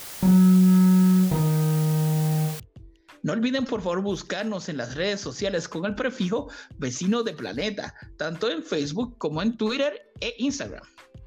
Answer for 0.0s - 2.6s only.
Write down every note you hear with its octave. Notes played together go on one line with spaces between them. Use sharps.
F#3
D#3